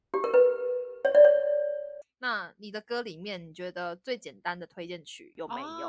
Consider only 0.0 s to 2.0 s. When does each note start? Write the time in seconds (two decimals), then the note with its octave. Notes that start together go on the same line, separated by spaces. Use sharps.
0.14 G4
0.24 A#4
0.34 B4
1.05 C#5
1.15 D5
1.24 C#5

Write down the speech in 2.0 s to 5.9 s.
那你的歌里面，你觉得最简单的推荐曲有没有？